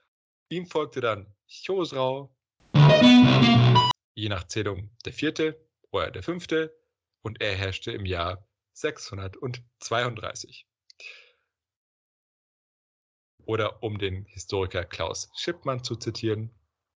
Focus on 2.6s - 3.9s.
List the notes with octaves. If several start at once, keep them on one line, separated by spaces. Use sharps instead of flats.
D2
D#5
B3
C2
A#3
B1
B5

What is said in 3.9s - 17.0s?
je nach Zählung der vierte oder der fünfte, und er herrschte im Jahr 632. Oder um den Historiker Klaus Schippmann zu zitieren,